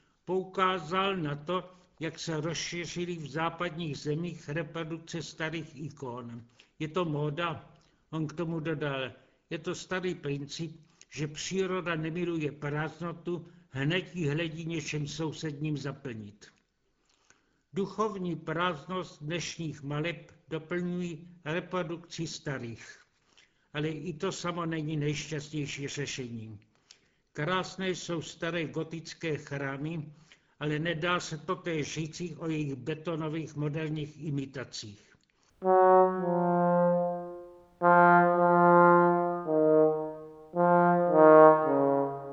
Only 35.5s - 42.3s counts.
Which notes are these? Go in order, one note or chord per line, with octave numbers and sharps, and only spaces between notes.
F#3
F3
F3
F3
D#3
F3
D#3
C#3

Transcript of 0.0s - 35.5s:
Poukázal na to, jak se rozšířily v západních zemích reprodukce starých ikon. Je to móda? On k tomu dodal, je to starý princip, že příroda nemiluje prázdnotu, hned ji hledí něčem sousedním zaplnit. Duchovní prázdnost dnešních maleb doplňují reprodukci starých. Ale i to samo není nejšťastnější řešení. Krásné jsou staré gotické chrámy, ale nedá se to říci o jejich betonových moderních imitacích.